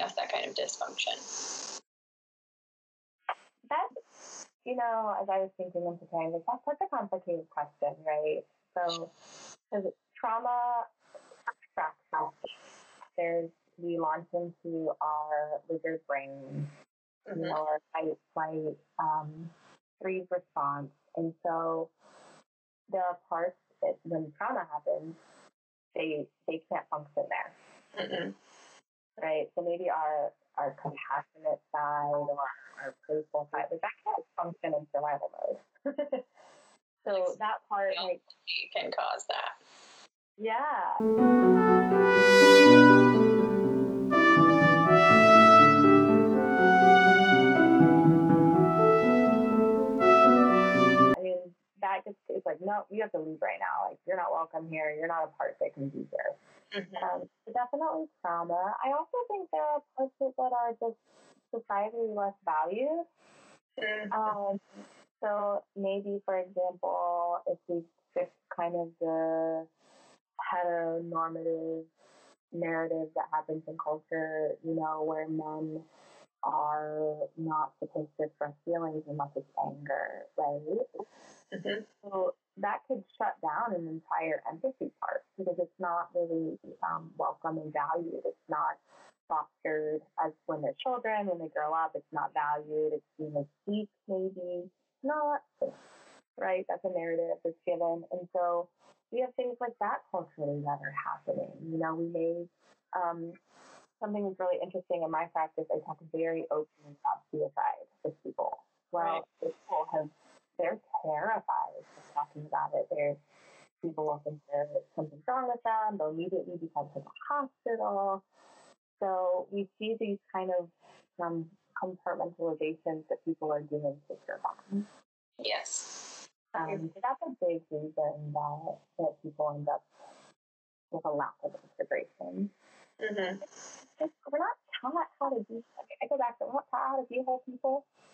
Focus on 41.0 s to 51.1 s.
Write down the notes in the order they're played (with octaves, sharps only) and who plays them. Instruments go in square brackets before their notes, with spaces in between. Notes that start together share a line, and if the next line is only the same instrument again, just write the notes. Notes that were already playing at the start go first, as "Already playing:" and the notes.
Already playing: [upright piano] A3
[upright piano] B3 [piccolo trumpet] F#4
[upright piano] F#3
[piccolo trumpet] A4
[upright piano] F#4
[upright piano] G4 [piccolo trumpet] B4
[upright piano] G3
D4
B2
G4
A3
G3
C3
G3
[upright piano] E4 [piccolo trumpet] D5
[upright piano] E3
[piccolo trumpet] D5
[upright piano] E3
[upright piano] F#4 [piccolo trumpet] E5
[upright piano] A2
A2
D3
G4
A3
[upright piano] C4 [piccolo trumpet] F#5
[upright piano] F#3
G4
G3
C3
E4
E3
E3
E3
[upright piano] F#4 [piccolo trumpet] E5
[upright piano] A4
B3
A3
A3
C4
[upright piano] F#4 [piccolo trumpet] E5
[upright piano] B3
[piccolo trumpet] D5
[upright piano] F#3
C3
C3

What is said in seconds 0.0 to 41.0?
us that kind of dysfunction? That's, you know, as I was thinking and preparing this, that's such a complicated question, right? So, because trauma fractures, there's, we launch into our lizard brain, Mm-hmm. you know, our fight, flight, um, freeze response. And so, there are parts that when trauma happens, they they can't function there, Mm-mm. right? So maybe our our compassionate side or our playful side, like that can't function in survival mode. so that part, like, You can cause that. yeah,